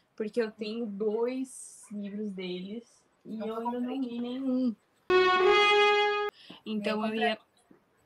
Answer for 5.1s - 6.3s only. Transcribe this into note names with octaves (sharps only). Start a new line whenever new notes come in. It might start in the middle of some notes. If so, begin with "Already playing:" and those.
Already playing: F#4
G#4